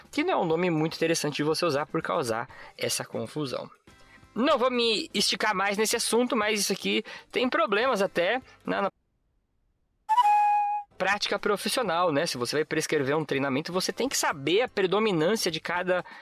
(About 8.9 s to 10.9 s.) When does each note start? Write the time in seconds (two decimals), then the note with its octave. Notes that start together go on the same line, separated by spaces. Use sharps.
10.09 A5
10.16 B5
10.23 G#5